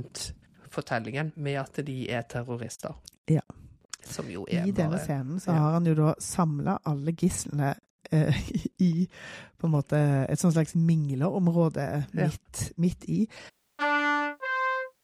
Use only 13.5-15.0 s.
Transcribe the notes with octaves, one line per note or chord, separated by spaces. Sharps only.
D4
C5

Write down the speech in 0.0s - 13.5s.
front-fortellingen med at de er terrorister. Ja. Som jo er I denne bare scenen så ja. har han jo da samla alle gislene eh, i på en måte et sånt slags mingleområde Ja. midt, midt i,